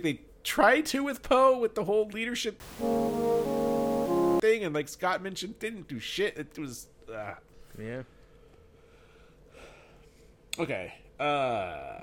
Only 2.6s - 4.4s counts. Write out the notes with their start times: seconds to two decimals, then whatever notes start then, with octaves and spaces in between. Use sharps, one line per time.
2.80 D#3 G#3 A#3 C#4
3.11 A#3
3.43 A#3 C#4
4.06 C#3 F3 G#3 C#4 F4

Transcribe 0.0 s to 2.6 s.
they tried to with Poe with the whole leadership